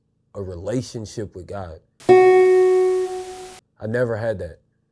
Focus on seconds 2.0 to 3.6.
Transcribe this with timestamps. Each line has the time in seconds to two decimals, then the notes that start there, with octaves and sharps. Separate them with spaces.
2.09 F#4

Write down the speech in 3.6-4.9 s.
I never had that.